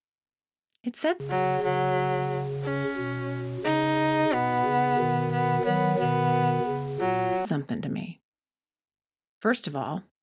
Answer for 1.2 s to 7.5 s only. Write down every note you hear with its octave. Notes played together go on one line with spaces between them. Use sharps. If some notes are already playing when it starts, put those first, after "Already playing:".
Already playing: C#3
F#3
C#3 F#3
C#4
B2
C#3 D#4
B2 B3
C#3
B2 D#3
B3
D#3 F#3 B3
B2 D#3 B3
C#3
A#2 F#3